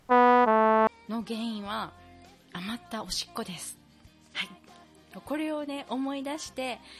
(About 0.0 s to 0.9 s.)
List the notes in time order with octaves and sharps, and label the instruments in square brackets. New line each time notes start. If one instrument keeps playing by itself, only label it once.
[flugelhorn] B3
A3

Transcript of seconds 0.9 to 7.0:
の原因は余ったおしっこです。はい。これをね、思い出して、